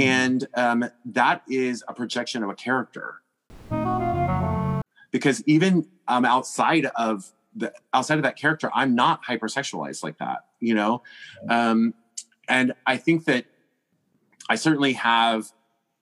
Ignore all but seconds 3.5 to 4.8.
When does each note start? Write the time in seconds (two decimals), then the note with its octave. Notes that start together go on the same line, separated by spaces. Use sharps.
3.71 A#2 A3 C4 D#4
3.85 F#4
3.99 F4
4.13 F2 C#3 F3 A#3 F4
4.28 F#3
4.41 A3
4.56 C#3 F#3